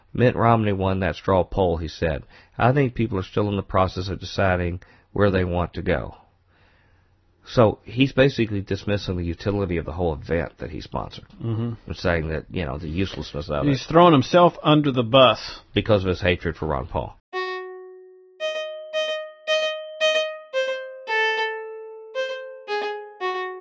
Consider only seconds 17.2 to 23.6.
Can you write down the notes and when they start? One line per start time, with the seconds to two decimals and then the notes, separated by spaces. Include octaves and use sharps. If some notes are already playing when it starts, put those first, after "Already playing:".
17.34 F#4
18.41 D#5
18.94 D#5
19.48 D#5
20.01 D#5
20.54 C5
21.07 A4
22.15 C5
22.68 G#4
23.21 F#4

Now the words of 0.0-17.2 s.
Mitt Romney won that straw poll, he said. I think people are still in the process of deciding where they want to go. So he's basically dismissing the utility of the whole event that he sponsored, mm-hmm. and saying that you know the uselessness of He's it He's throwing himself under the bus. because of his hatred for Ron Paul.